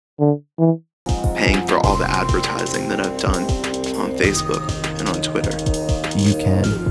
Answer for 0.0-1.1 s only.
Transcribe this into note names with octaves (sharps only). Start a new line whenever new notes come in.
D3
E3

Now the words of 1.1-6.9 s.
paying for all the advertising that I've done on Facebook and on Twitter. You can